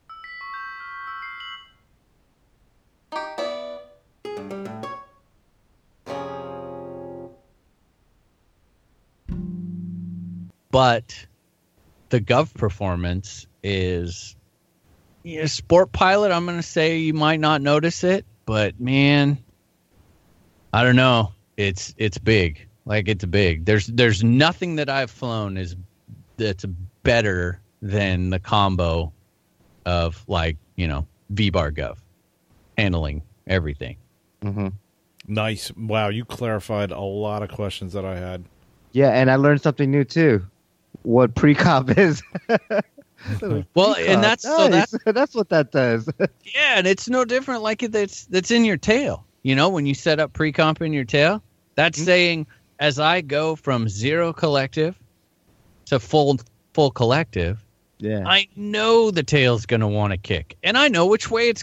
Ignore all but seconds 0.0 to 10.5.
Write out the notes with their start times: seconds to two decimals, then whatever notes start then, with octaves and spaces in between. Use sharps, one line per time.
0.10 E6
0.24 B6
0.41 C#6
0.54 G6
0.80 F6
1.07 E6
1.22 C7
1.40 F#7
3.12 D#4 G4
3.38 B3 E4 D5 E5
4.25 G#4
4.37 G2
4.51 G3
4.65 A2
4.83 C#5
6.06 F2 C3 F3 C#4 G#4
9.29 G2 F3